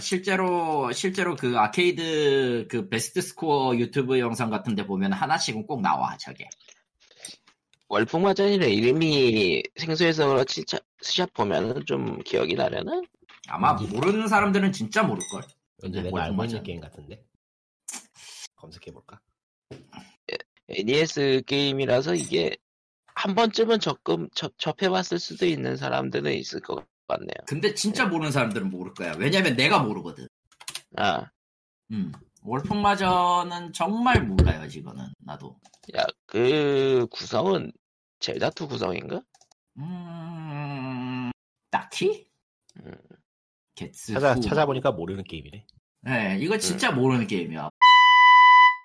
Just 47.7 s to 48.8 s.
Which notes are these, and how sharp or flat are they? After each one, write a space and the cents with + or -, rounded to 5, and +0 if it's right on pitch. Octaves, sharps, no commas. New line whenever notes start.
B5 +15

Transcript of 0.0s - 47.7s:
실제로 실제로 그 아케이드 그 베스트 스코어 유튜브 영상 같은 데 보면 하나씩은 꼭 나와 저게. 월풍마전이라 이름이 생소해서 그렇지 차- 스샷 보면은 좀 기억이 나려나? 아마 모르는 사람들은 진짜 모를 걸. 왠지 네, 내가 알고 있는. 게임 같은데. 검색해볼까? NES 게임이라서 이게 한 번쯤은 적금 접, 접해봤을 수도 있는 사람들은 있을 것 같네요. 근데 진짜 모르는 사람들은 모를 거야. 왜냐면 내가 모르거든. 아, 음. 월풍마전은 정말 몰라요, 지금은. 나도. 야, 그 구성은 젤다2 구성인가? 음, 딱히? 음. 찾아, 후. 찾아보니까 모르는 게임이네. 네, 이거 진짜 모르는 게임이야.